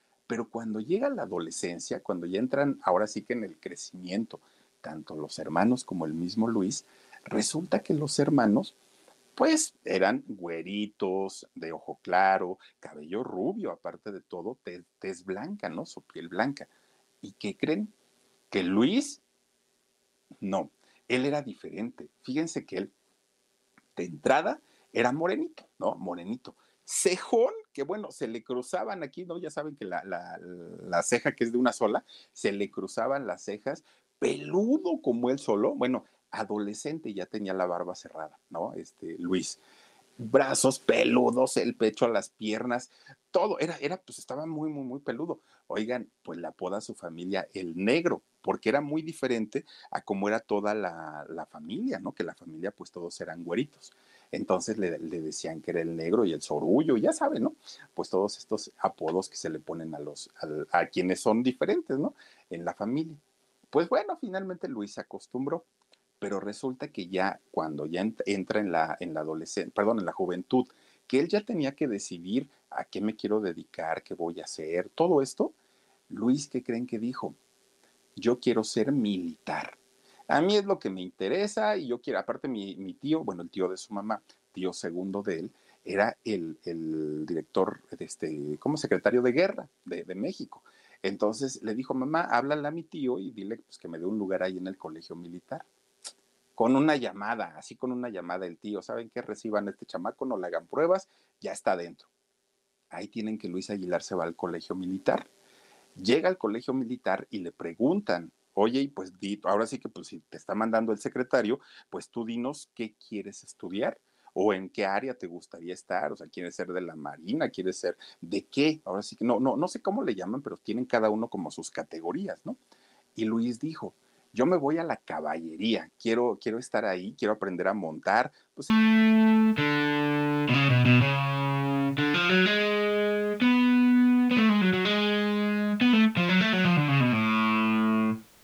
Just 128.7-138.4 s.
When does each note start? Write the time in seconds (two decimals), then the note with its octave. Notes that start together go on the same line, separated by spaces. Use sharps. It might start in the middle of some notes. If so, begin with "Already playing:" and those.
Already playing: A3
129.58 D3
130.49 B2
130.54 C#3
130.70 B2
130.86 B2
131.02 C#3
131.98 D3
132.14 F3
132.29 F#3
132.46 G#3
133.41 B3
134.31 B3
134.37 A3
134.49 G#3
134.61 F#3
134.73 F#3
134.85 G#3
135.81 B3
135.93 A3
136.17 F3
136.29 F#3
136.41 A3
136.53 F#3
136.65 F3
136.77 D3
136.89 C#3
137.01 B2
137.13 A2